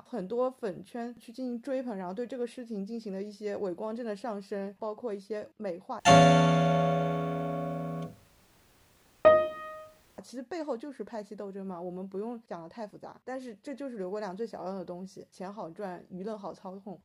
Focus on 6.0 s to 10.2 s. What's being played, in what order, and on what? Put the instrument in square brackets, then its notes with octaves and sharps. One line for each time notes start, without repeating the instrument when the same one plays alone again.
[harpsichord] E2 C#4 F5 A5
[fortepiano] D#5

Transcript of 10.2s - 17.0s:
其实背后就是派系斗争嘛，我们不用讲的太复杂。但是这就是刘国梁最想要的东西：钱好赚，舆论好操控。